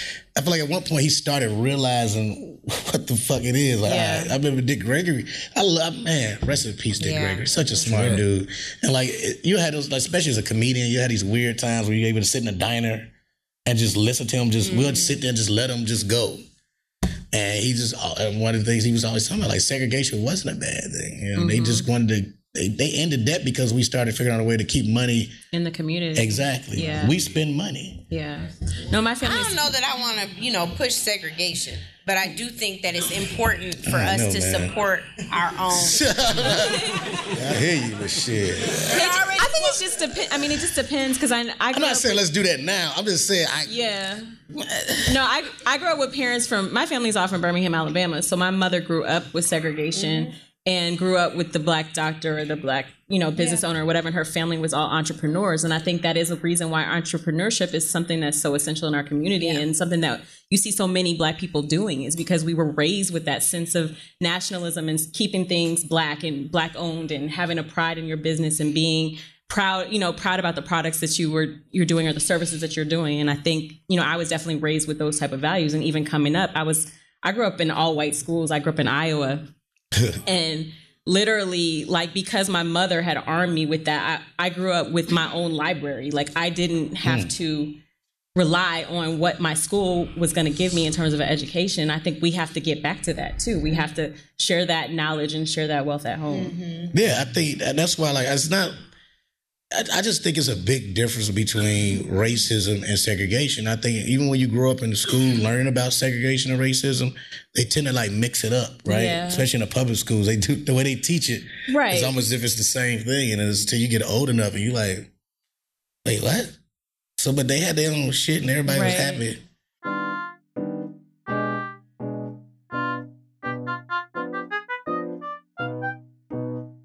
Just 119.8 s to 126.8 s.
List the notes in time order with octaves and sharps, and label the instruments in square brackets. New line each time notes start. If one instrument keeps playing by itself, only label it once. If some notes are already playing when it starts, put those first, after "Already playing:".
[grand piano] D#3 G3 B3 D4 [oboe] F4
[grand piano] D#3 G3 B3 D4
[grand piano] B2 G#3 D4 [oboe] G4
[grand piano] B2 G#3 D4
[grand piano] B2 B3 D4 [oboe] F4
[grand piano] B2 B3 D4 [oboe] G4
[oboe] F4
F4
[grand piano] F3 B3 D4 [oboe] F4
[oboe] G4
G#4
B4
[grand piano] F3 B3 D4 [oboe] D#5
[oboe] D5
[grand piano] B2 B3 D#4 [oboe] F5
[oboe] G5
[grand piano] B2 B3 D#4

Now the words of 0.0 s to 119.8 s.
I feel like at one point he started realizing what the fuck it is. Like, Yeah. I, I remember Dick Gregory. I love man. Rest in peace, Dick Yeah. Gregory. Such a smart dude. And like you had those, like, especially as a comedian, you had these weird times where you're able to sit in a diner and just listen to him. Just we'll sit there and just let him just go. And he just uh, and one of the things he was always talking about, like segregation wasn't a bad thing. You know, they just wanted to. They, they ended that because we started figuring out a way to keep money. In the community. Exactly. Yeah. We spend money. Yeah. No, my family. I don't know that I want to, you know, push segregation, but I do think that it's important for I us know, to man. support our own. I hear you, but shit. I think it's just depend. I mean, it just depends because I I I'm not up- saying let's do that now. I'm just saying I. Yeah. No, I I grew up with parents from my family's all from Birmingham, Alabama. So my mother grew up with segregation and grew up with the black doctor or the black, you know, business owner or whatever, and her family was all entrepreneurs. And I think that is a reason why entrepreneurship is something that's so essential in our community and something that you see so many black people doing is because we were raised with that sense of nationalism and keeping things black and black owned and having a pride in your business and being proud you know proud about the products that you were you're doing or the services that you're doing. And i think you know i was definitely raised with those type of values. And even coming up i was i grew up in all white schools. I grew up in iowa and literally like because my mother had armed me with that i, I grew up with my own library. Like i didn't have hmm. to rely on what my school was going to give me in terms of education. I think we have to get back to that too. We have to share that knowledge and share that wealth at home. Yeah, I think and that's why like it's not. I, I just think it's a big difference between racism and segregation. I think even when you grow up in the school learning about segregation and racism, they tend to like mix it up, right? Yeah. Especially in the public schools, they do the way they teach it. Right. It's almost as if it's the same thing, and it's till you get old enough and you like, wait, what? So, but they had their own shit, and everybody was happy.